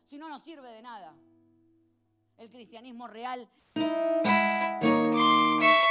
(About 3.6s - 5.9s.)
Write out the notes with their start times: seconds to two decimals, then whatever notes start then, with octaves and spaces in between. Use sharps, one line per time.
3.76 D#4 E4
4.24 G#3 E4 F#5
4.81 D#3 A#3 D#4 C#5
5.13 C6 D6
5.59 E5 C#6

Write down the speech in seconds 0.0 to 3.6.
si no, no sirve de nada. El cristianismo real